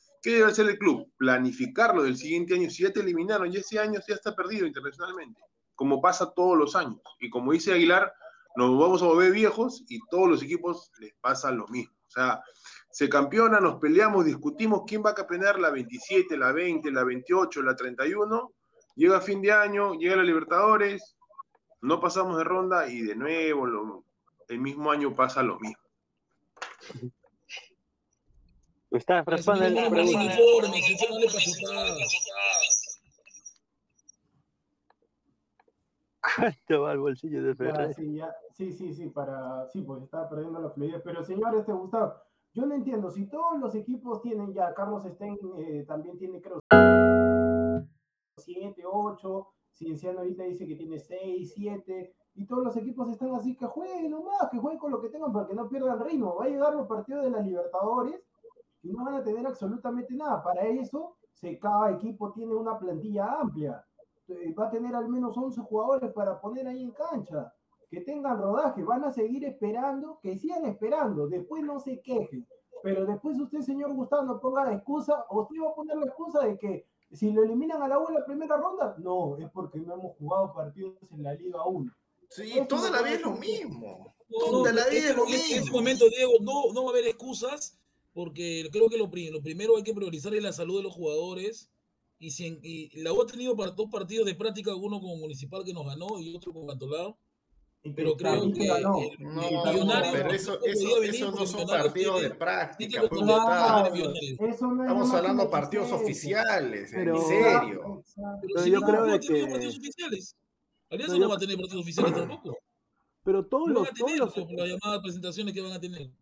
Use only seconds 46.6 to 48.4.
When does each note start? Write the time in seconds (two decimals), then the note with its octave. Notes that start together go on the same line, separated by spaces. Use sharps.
46.71 F#2 B3 G#4 E5 F6 F#6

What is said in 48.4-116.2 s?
7, 8, Cienciano ahorita dice que tiene 6, 7, y todos los equipos están así, que jueguen nomás, que jueguen con lo que tengan para que no pierdan ritmo. Va a llegar los partidos de la Libertadores y no van a tener absolutamente nada. Para eso, cada equipo tiene una plantilla amplia. Eh, Va a tener al menos 11 jugadores para poner ahí en cancha que tengan rodaje, van a seguir esperando, que sigan esperando, después no se quejen, pero después usted, señor Gustavo, no ponga la excusa, o usted va a poner la excusa de que si lo eliminan a la U en la primera ronda, no, es porque no hemos jugado partidos en la Liga 1. Sí, toda la vida es lo mismo. Toda no, la vida es lo en este mismo. momento, Diego, no, no va a haber excusas, porque creo que lo, lo primero hay que priorizar es la salud de los jugadores. Y, si en- y la U ha tenido para dos partidos de práctica, uno con Municipal que nos ganó y otro con Cantolao. Pero creo que el- No, pero eso, no son partidos de práctica, pues. Eso no Estamos hablando de partidos oficiales, Pero- en serio. Pero Pero si yo no, creo de que- partidos oficiales. Alianza No, yo- va a tener partidos oficiales tampoco. Pero todos los, todos los, por las llamadas presentaciones que van a tener.